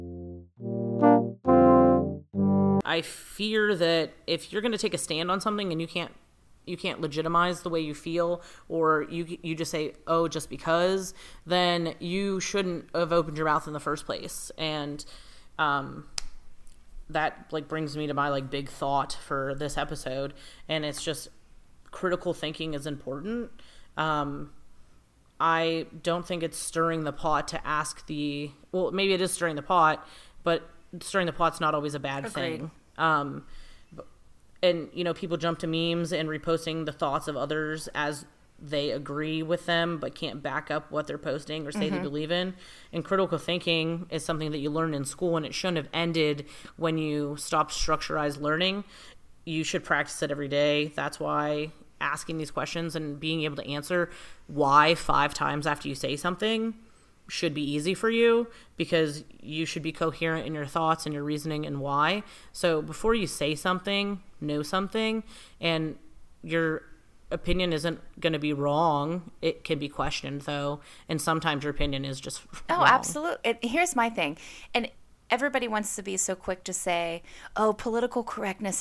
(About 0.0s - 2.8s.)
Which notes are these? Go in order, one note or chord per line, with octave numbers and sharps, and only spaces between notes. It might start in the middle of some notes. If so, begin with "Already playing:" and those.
Already playing: F2 F3
A#2 G3
A#3 D4
F2 D3 G3 C4 F4
G2 D3 G3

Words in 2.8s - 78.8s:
I fear that if you're going to take a stand on something and you can't you can't legitimize the way you feel or you you just say oh just because then you shouldn't have opened your mouth in the first place and um that like brings me to my like big thought for this episode and it's just critical thinking is important um i don't think it's stirring the pot to ask the well maybe it is stirring the pot but stirring the pot's not always a bad Agreed. thing um and you know people jump to memes and reposting the thoughts of others as they agree with them but can't back up what they're posting or say Mm-hmm. they believe in and critical thinking is something that you learn in school and it shouldn't have ended when you stopped structurized learning you should practice it every day that's why asking these questions and being able to answer why five times after you say something should be easy for you because you should be coherent in your thoughts and your reasoning and why. So before you say something, know something, and your opinion isn't going to be wrong. It can be questioned though, and sometimes your opinion is just Oh, wrong. absolutely. Here's my thing. And everybody wants to be so quick to say, "Oh, political correctness